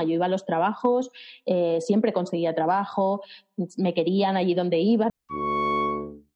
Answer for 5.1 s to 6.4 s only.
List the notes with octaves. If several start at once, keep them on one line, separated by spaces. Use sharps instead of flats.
D2 C#6